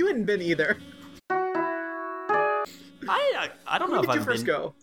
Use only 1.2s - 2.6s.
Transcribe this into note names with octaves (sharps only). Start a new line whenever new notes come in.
F#4
E4
G#4 D5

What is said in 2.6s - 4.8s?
I, I I don't know When if did you I've first been. go?